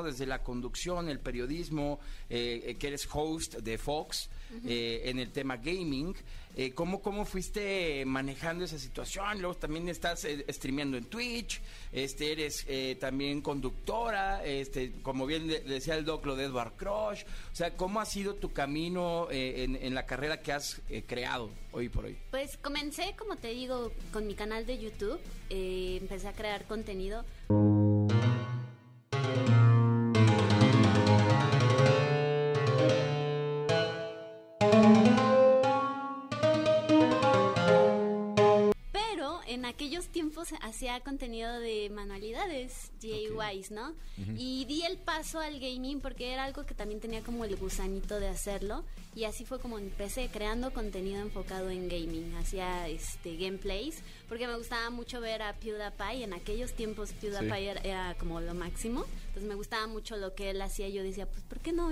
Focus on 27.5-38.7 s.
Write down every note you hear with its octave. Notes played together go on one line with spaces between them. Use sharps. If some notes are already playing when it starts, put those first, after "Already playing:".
Already playing: G#2
A#2
B2
C#3
C3
B2
A#2
A2
G#2
G2
G#2
C3
A2
G2
G#2
G#2
G#2
C#3
D3
C#3
B2
C3
C#3
D3
C#3
C3
D#3
D3
E3
G#3
A3
G#3
G3
B3
C4
C#4
D4
D#4
D#4
D#4
D#4
B3
C4
C#4
G3
F3
G#3
G#3